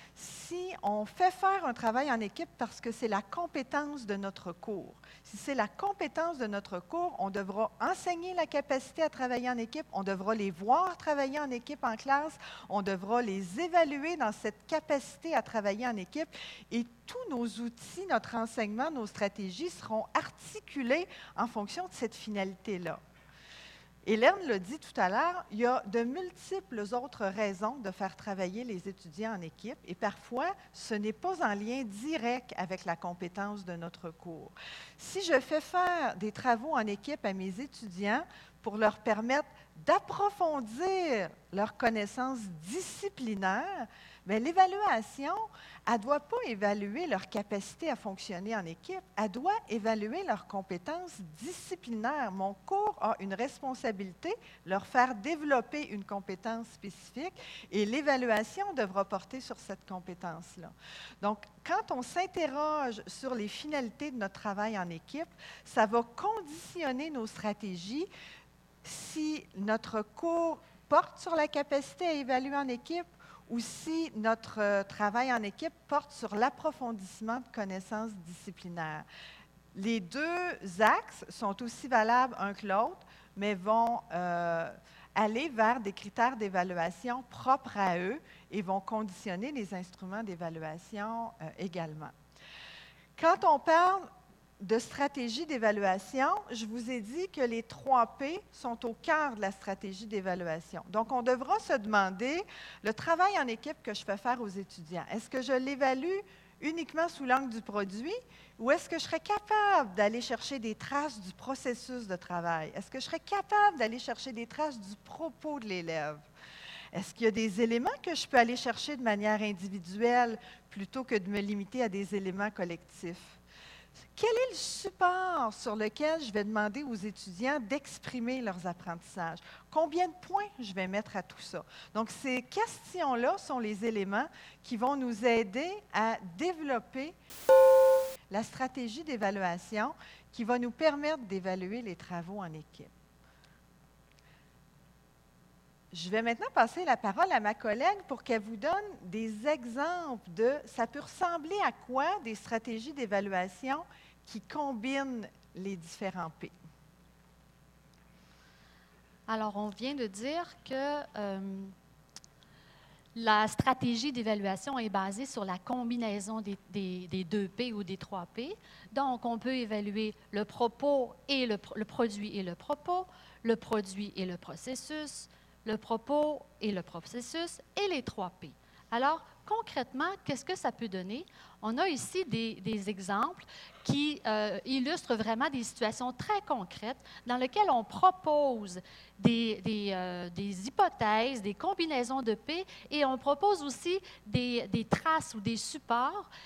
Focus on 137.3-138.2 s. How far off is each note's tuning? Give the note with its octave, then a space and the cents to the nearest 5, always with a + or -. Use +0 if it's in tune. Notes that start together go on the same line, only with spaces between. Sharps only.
C5 +15 A5 +0